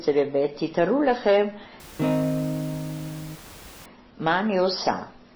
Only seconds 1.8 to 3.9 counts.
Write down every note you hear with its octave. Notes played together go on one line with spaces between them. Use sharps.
D#3 C4 D#4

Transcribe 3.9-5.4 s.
מה אני עושה.